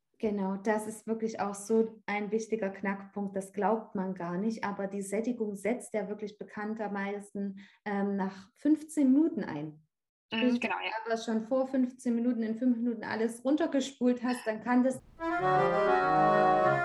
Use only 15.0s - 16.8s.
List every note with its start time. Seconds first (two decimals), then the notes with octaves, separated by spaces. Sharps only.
15.20 E4
15.29 F4
15.39 D3 F#3 F#4
15.55 F3 G3 G4
15.71 G3 G#3 G4
15.86 F#3 C#4 F#4
16.01 D#3
16.17 G#3
16.32 D#3
16.48 G#3
16.63 C#3 F4